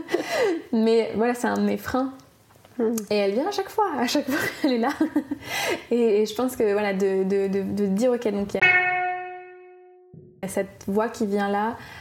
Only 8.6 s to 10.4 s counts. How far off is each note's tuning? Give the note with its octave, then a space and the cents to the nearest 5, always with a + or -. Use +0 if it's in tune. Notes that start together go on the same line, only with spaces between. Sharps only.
F#4 -30